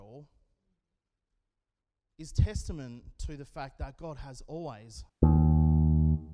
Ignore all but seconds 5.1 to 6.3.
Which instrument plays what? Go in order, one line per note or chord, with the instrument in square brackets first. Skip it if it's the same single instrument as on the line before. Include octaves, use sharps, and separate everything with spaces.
[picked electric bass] D#2